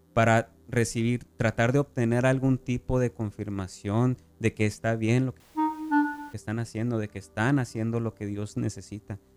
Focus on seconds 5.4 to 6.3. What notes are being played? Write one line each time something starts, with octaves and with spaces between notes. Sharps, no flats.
D#4
D4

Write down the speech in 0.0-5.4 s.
para recibir, tratar de obtener algún tipo de confirmación de que está bien lo que